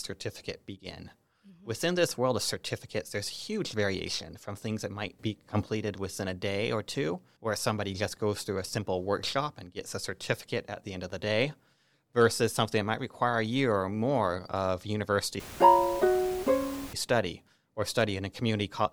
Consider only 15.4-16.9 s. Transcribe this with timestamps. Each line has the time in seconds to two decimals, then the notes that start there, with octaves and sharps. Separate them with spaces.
15.60 F4 C#5 A#5 B5
16.01 F#4 D#5
16.46 C#4 C5 C#5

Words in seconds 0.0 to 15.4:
certificate begin. Within this world of certificates, there's huge variation from things that might be completed within a day or two, where somebody just goes through a simple workshop and gets a certificate at the end of the day, versus something that might require a year or more of university